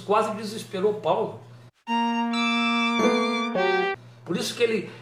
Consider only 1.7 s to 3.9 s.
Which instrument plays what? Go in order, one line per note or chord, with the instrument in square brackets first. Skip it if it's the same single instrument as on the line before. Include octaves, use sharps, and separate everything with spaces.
[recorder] A#3 [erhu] A#5
[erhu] D6 [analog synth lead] E6
[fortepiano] A3 B3 [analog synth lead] C7
[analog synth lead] F#3 [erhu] G4